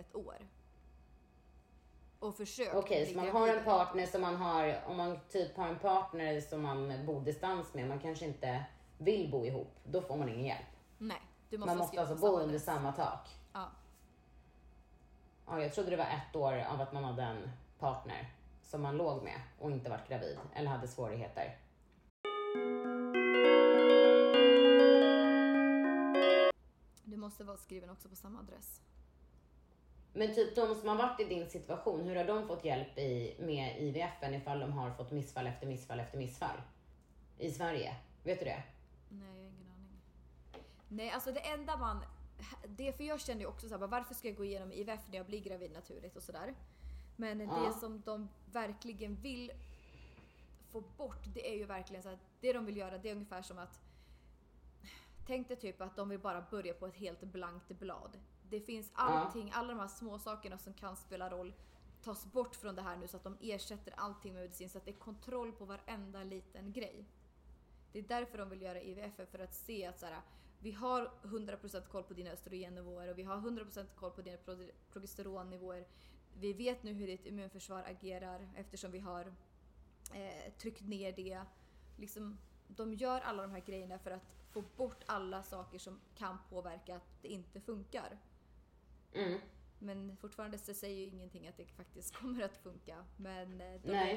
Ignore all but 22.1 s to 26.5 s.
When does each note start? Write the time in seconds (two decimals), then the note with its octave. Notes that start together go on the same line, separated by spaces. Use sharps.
22.25 G#4
22.55 B3
22.84 B3
23.14 F#4
23.34 B4
23.44 D#4 C#5
23.74 B3 B4
23.90 C#5
24.04 B3
24.34 C#4 B4
24.57 B4
24.65 C#4
24.79 C#5
24.95 C#4
25.02 D#5
25.24 C#4
25.54 C#4
25.84 F4
26.14 F#4 C#5
26.22 D#5
26.30 C#5